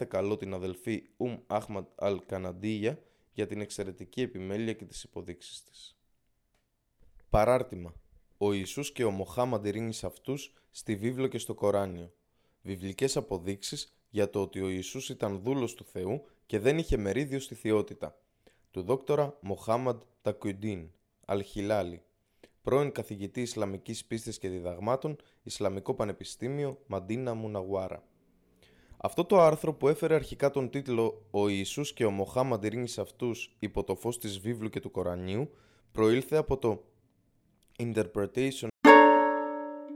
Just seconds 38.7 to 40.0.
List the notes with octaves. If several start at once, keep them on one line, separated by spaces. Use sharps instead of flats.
D4 A4 C#5 A#5